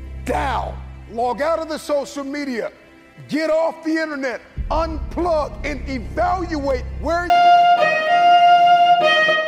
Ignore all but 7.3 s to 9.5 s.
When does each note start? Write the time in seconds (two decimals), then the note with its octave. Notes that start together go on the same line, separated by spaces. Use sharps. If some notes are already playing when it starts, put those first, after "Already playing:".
Already playing: F5
7.78 D#5
8.09 F5
9.02 D#5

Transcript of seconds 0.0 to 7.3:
down. Log out of the social media, get off the internet unplug and evaluate where